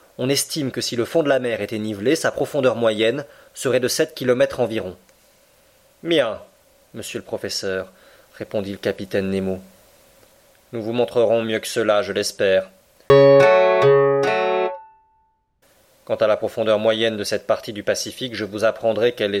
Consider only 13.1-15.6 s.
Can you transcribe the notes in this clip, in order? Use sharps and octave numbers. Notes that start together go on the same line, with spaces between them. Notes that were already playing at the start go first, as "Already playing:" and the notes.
Already playing: C#3 C#5
F#3 A3
C#3
F#3 A3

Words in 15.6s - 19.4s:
Quant à la profondeur moyenne de cette partie du Pacifique, je vous apprendrai qu'elle est